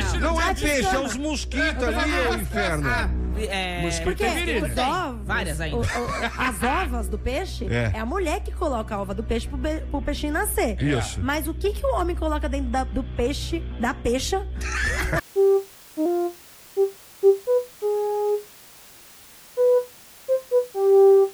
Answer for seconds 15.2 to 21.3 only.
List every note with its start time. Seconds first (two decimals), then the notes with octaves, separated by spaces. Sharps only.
15.36 G4
15.97 D#4
16.06 F4
16.76 G4
17.23 G4
17.47 B4
17.82 G#4
19.57 B4
20.28 C5
20.51 B4
20.74 G4